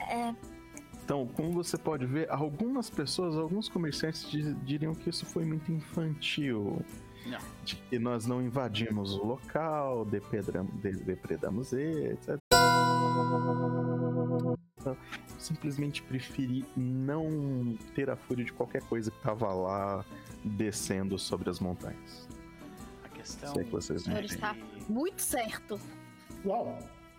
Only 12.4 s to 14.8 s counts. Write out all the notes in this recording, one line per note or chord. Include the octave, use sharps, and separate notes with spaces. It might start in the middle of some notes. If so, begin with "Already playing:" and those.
B2 E3 B3 B4 F5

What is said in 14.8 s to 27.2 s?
Eu simplesmente preferi não ter a fúria de qualquer coisa que tava lá descendo sobre as montanhas. A questão Se é que vocês O senhor está muito certo. Uau!